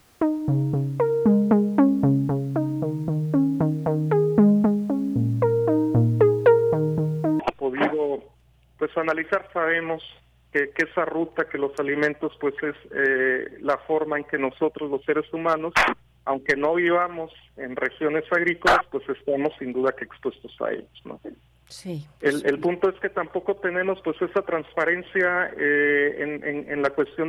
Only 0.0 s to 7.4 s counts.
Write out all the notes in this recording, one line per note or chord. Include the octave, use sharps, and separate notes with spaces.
D#4
C#3
C#3
A#4
G#3
G#3
C#4
C#3
C#3
D#4
D#3
D#3
C#4
D#3
D#3
G#4
G#3
G#3
C#4
A#2
A#4
D#4
A#2
G#4
A#4
D#3
D#3
D#4